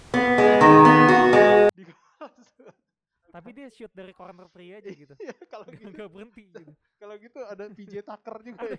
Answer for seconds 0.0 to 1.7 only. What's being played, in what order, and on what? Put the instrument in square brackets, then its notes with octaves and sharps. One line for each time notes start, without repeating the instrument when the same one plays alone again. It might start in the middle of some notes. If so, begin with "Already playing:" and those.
[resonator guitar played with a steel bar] B3
G#3
D#3
B3
F#4
G#3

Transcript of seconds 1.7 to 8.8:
di Tapi dia shoot dari corner three aja gitu. Iya, kalau gitu nggak berhenti gitu. kalau gitu ada PJ Tucker juga Ada ya.